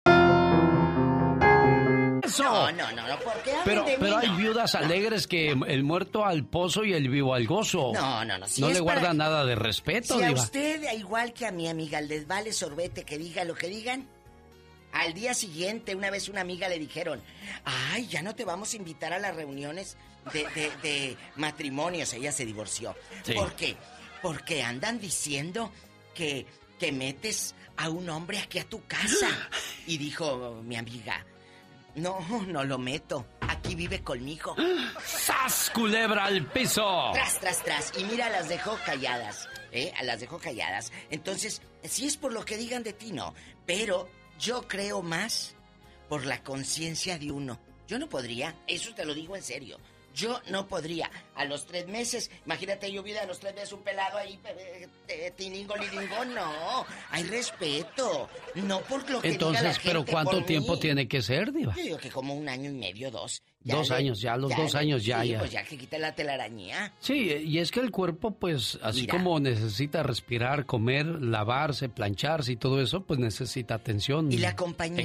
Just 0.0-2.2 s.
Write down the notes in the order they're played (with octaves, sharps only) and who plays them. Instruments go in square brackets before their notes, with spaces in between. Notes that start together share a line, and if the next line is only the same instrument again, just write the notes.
[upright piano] F1 F4
F1
E3
E2
C3
E2
C#2 G#4
C3
C3